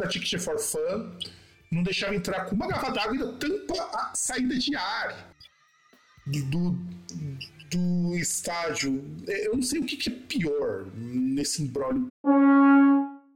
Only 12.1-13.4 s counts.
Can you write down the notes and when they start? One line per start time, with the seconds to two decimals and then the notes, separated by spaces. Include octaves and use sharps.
12.27 C#4